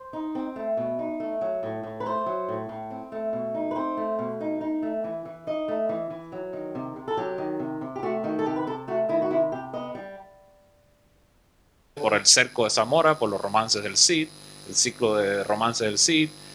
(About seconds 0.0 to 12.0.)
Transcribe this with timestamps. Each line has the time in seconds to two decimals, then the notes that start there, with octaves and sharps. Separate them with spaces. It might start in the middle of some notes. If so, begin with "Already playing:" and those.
Already playing: C5
0.13 D#4
0.35 C4
0.56 A3
0.77 B2
0.99 D#4
1.20 A3
1.41 F#3
1.63 A2
1.83 A2
2.00 B4
2.06 A3 C5
2.26 F#3
2.48 A2
2.69 A2
2.90 C4
3.12 A3
3.33 B2
3.54 D#4
3.71 B4
3.76 C4 C5
3.97 A3
4.19 B2
4.41 D#4
4.61 D#4
4.83 A3
5.04 E3
5.25 E3
5.47 D#4 D#5
5.68 A3
5.89 E3
6.10 E3
6.32 F#3
6.53 D#3
6.75 C3
6.96 C3
7.08 A4
7.17 F#3 G4
7.38 D#3
7.59 C3
7.81 C3
7.96 G4
8.03 A3 F#4
8.24 D#3 F#4
8.39 A4
8.45 C3 G4
8.56 B4
8.67 C3 A4
8.88 A3 F#4
9.09 D#3 E4
9.22 F#4
9.31 C3 E4
9.52 C3 G4
9.73 B3 D#5
9.95 G3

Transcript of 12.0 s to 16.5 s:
por el cerco de Zamora, por los romances del Cid, el ciclo de romances del Cid.